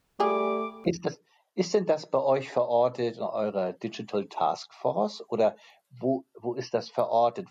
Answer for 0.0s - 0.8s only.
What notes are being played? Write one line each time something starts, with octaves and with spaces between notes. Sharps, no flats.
G3 A3 F4 G#4 D6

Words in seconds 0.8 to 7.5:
Ist das, ist denn das bei euch verortet in eurer Digital Task Force oder wo, wo ist das verortet?